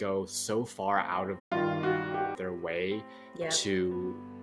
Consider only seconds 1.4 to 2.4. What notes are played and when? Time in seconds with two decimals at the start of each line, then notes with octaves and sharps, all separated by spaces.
1.51 G2 D#3 F4
1.83 F#4
2.14 G4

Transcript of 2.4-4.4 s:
their way Yeah. to